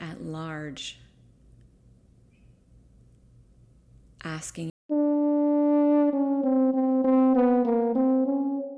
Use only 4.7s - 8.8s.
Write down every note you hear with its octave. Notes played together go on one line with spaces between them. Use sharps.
D4
C#4
C4
C4
C4
B3
A#3
C4
C#4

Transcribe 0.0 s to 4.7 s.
at large. Asking